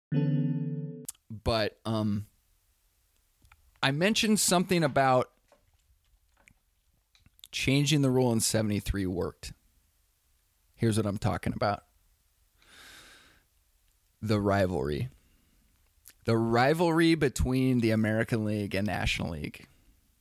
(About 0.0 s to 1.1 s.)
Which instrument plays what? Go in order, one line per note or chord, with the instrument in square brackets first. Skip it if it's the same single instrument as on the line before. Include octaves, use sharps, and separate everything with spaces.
[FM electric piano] D3 E3 B3 C#4 A4